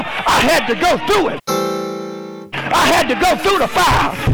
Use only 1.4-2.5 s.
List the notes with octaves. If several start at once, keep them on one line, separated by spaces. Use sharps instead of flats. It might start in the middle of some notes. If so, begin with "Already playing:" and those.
E3 G3 A3 G4 A4 C5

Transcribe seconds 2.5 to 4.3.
I had to go through the fire.